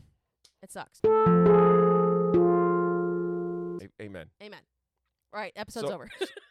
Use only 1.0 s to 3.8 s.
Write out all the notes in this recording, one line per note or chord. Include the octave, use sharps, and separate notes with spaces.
A4
F3
G#4
F4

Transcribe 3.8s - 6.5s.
A- amen. Amen. All right, episode's So- over.